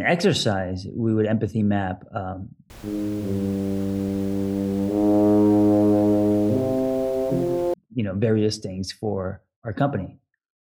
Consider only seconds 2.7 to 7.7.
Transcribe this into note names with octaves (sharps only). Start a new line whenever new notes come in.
G#2
G2
G#2
C3
F3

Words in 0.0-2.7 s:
exercise, we would empathy map, um,